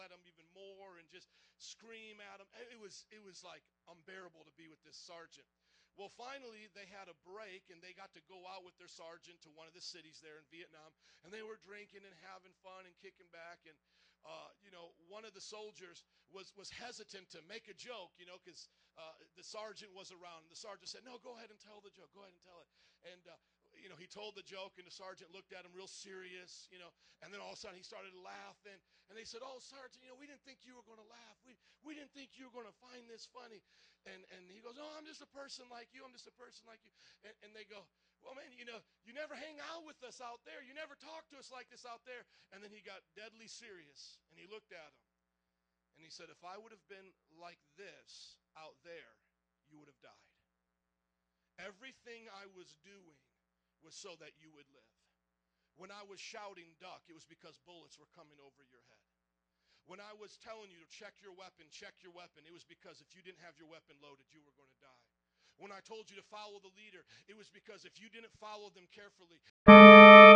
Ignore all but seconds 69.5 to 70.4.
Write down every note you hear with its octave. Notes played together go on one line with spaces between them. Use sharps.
G#3 A4 D#5 D6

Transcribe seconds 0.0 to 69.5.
at them even more and just scream at them. It was it was like unbearable to be with this sergeant. Well, finally, they had a break and they got to go out with their sergeant to one of the cities there in Vietnam. And they were drinking and having fun and kicking back. And, uh, you know, one of the soldiers was, was hesitant to make a joke, you know, because uh, the sergeant was around. And the sergeant said, No, go ahead and tell the joke. Go ahead and tell it. And uh, you know, he told the joke, and the sergeant looked at him real serious, you know, and then all of a sudden he started laughing. And they said, Oh, Sergeant, you know, we didn't think you were going to laugh. We, we didn't think you were going to find this funny. And, and he goes, Oh, I'm just a person like you. I'm just a person like you. And, and they go, Well, man, you know, you never hang out with us out there. You never talk to us like this out there. And then he got deadly serious, and he looked at him. And he said, If I would have been like this out there, you would have died. Everything I was doing was so that you would live. When I was shouting duck, it was because bullets were coming over your head. When I was telling you to check your weapon, check your weapon, it was because if you didn't have your weapon loaded, you were going to die. When I told you to follow the leader, it was because if you didn't follow them carefully,